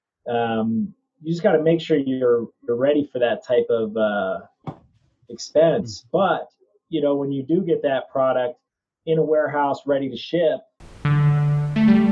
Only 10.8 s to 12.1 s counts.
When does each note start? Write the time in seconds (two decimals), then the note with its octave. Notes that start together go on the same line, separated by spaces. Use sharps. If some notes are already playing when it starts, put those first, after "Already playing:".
11.05 D3
11.76 A3
11.88 G3